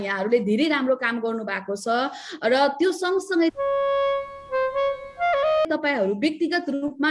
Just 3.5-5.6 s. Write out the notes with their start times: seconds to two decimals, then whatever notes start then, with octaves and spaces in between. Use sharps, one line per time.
3.57 C#5
4.50 C5
4.73 C#5
5.20 F5
5.34 C#5
5.43 D#5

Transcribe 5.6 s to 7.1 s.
तपाईँहरू व्यक्तिगत रूपमा